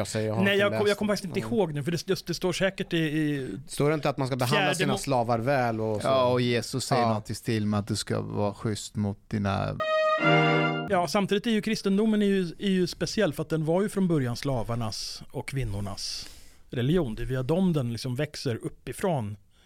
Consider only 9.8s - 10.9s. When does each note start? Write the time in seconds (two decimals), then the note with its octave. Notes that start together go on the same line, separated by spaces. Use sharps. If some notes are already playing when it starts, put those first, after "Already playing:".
Already playing: D#5
10.20 D#3 G3 B3 D4 F5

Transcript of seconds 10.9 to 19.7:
Ja, samtidigt är ju kristendomen är ju, är ju speciell för att den var ju från början slavarnas och kvinnornas religion. Det är via dem den liksom växer uppifrån